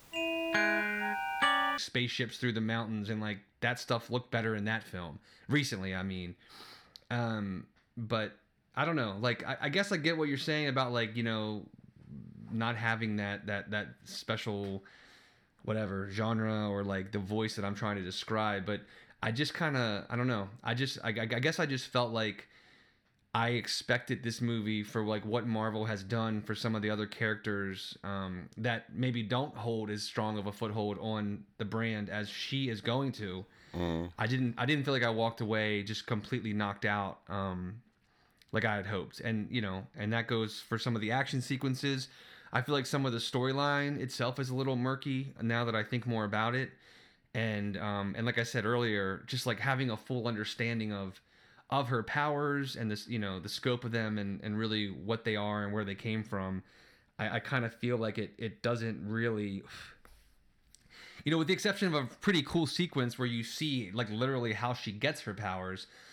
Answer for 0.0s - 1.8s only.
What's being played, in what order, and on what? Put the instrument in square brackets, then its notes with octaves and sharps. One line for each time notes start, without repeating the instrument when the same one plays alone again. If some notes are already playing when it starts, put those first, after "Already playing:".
[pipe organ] E4 E5 [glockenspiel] D#7 F7
[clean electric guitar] G#3 [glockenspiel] F#6 G6 D7
[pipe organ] G5 A#5
[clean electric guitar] C#4 D5 [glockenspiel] D6 F#7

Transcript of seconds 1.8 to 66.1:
spaceships through the mountains, and like that stuff looked better in that film recently. I mean, um, but I don't know. Like I, I guess I get what you're saying about like you know not having that that that special whatever genre or like the voice that I'm trying to describe. But I just kind of, I don't know. I just, I, I guess I just felt like I expected this movie for like what Marvel has done for some of the other characters um, that maybe don't hold as strong of a foothold on the brand as she is going to. I didn't, I didn't feel like I walked away just completely knocked out. Um, like I had hoped. And you know, and that goes for some of the action sequences. I feel like some of the storyline itself is a little murky now that I think more about it. And um, and like I said earlier, just like having a full understanding of of her powers and this, you know, the scope of them and and really what they are and where they came from. I, I kind of feel like it it doesn't really you know, with the exception of a pretty cool sequence where you see like literally how she gets her powers,